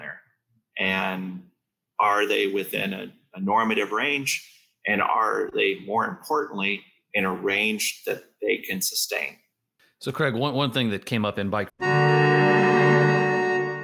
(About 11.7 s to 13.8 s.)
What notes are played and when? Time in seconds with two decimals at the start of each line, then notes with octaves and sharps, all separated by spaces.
11.81 D3 G3 A#3 F#4 A#5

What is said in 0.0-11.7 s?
there? And Are they within a, a normative range? And are they, more importantly, in a range that they can sustain? So, Craig, one, one thing that came up in bike